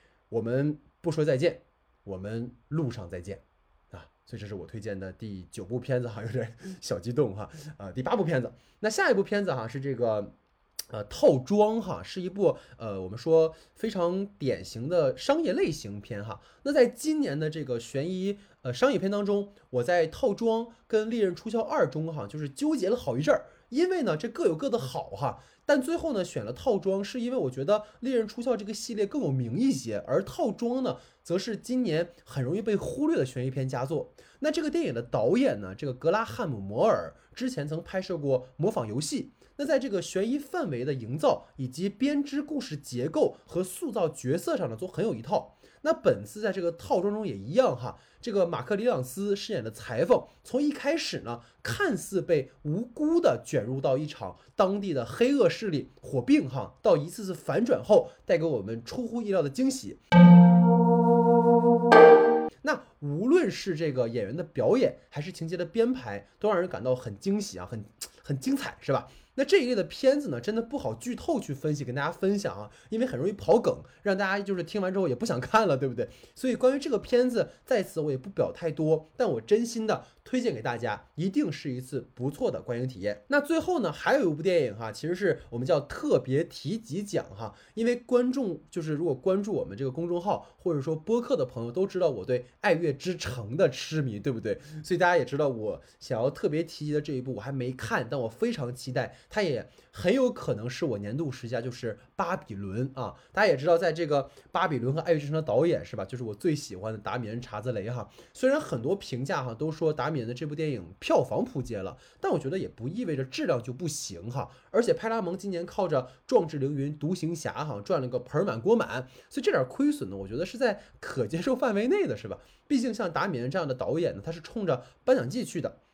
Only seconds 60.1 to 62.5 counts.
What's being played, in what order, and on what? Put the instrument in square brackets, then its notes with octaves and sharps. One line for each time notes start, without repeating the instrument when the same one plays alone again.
[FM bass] F3 [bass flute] A#3
[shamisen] D#3 G4